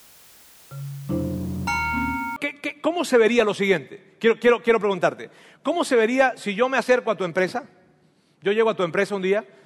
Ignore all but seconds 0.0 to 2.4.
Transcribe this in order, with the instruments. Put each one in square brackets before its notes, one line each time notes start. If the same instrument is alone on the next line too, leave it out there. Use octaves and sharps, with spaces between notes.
[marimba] C#3
[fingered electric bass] F2 C3 F#3 [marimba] D4 E4 C5
[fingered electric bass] D#1 [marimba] G#5 B5 [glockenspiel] A#5 F6 C#7
[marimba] A#3 C4 C#4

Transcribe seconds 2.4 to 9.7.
cómo se vería lo siguiente? Quiero, quiero, quiero preguntarte. ¿Cómo se vería si yo me acerco a tu empresa? Yo llego a tu empresa un día